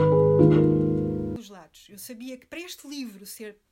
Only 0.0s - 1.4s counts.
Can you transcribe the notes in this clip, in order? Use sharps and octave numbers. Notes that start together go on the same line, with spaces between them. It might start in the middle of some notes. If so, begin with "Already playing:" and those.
Already playing: G#1 G#2 D#3 G#3 B4
G#4
D#2 D#3 G#3 D#4 F4
A#4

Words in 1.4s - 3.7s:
os lados. Eu sabia que para este livro ser